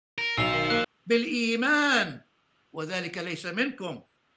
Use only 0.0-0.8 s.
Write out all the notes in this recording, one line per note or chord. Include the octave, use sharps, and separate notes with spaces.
A#4
B1 F4 C5 E6 F7
D#3
A#3 F#6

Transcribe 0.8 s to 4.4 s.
بالإيمان. وذلك ليس منكم.